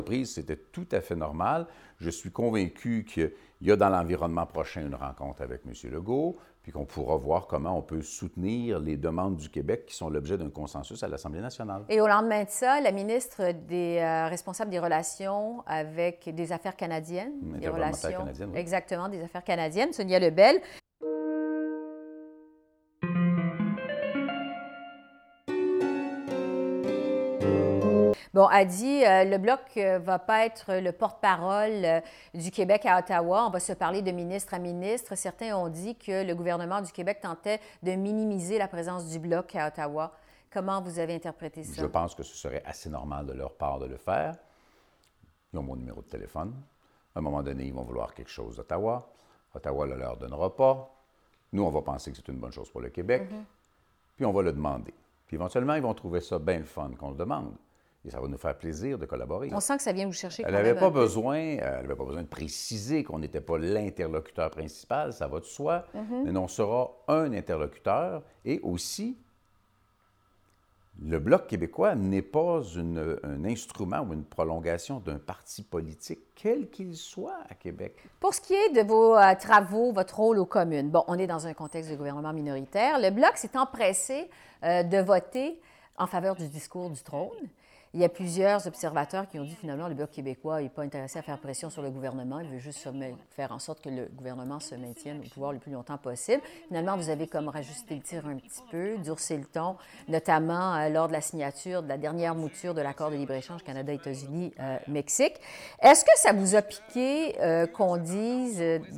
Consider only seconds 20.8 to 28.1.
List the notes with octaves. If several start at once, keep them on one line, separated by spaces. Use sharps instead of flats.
D#4 A#4
F3
F3
E3
G#3
C5
D5
C#5
C#4
F5
D4 F#4
C#4 F#5 A5
F#3 C4
G3 C4 D4
G2 D#3 F3 A4
G#3 C5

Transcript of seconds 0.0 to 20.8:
reprises, c'était tout à fait normal. Je suis convaincu qu'il y a dans l'environnement prochain une rencontre avec M. Legault, puis qu'on pourra voir comment on peut soutenir les demandes du Québec qui sont l'objet d'un consensus à l'Assemblée nationale. Et au lendemain de ça, la ministre des euh, responsables des relations avec des affaires canadiennes, des oui. exactement des affaires canadiennes, Sonia Lebel,